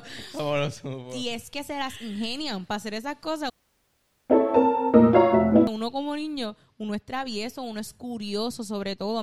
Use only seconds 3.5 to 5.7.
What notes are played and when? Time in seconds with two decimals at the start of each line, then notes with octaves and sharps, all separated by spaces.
4.30 C4 E4 A4 C#5
4.54 C4 A#4 A5
4.94 F1 A#2 A#4 D#5 E6
5.13 F4 F#4 C#5 F5 A#5
5.32 F1 F#4 E5
5.52 A2 B3 E4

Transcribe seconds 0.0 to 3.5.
¿Cómo lo supo? Y es que se las ingenian para hacer esas cosas.